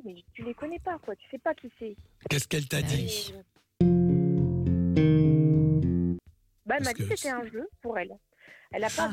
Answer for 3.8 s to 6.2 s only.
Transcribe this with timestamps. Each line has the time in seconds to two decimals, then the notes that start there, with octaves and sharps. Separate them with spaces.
3.81 F1 F3
4.09 C#3
4.38 F1
4.66 F2
4.96 F1 D#3
5.24 C#3
5.53 F1
5.82 F2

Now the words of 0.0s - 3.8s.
mais tu les connais pas quoi, tu sais pas qui c'est. Qu'est-ce qu'elle t'a Ah dit. Et-